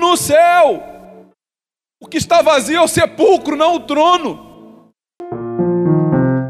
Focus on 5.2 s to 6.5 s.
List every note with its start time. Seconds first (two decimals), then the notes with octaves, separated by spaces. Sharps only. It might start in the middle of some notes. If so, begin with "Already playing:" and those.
Already playing: F4
5.32 A#2
5.59 F3
5.85 D#3
6.12 C3